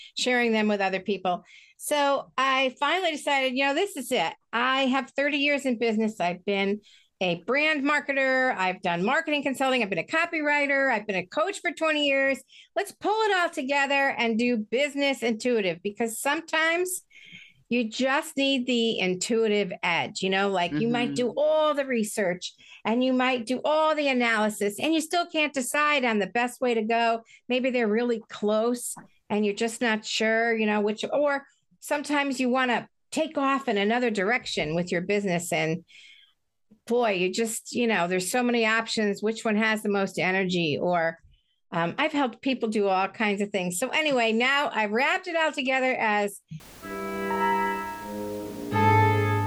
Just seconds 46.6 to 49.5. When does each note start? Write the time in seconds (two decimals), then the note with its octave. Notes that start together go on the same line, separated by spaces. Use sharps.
46.83 G2 E4
47.31 A#5
48.00 G#2
48.43 A#1
48.72 G#2 G#4 A4 A5